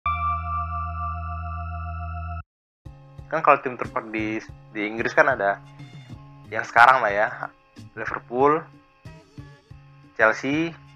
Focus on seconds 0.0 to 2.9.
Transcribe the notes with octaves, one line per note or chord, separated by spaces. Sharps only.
E2 F5 D6 E6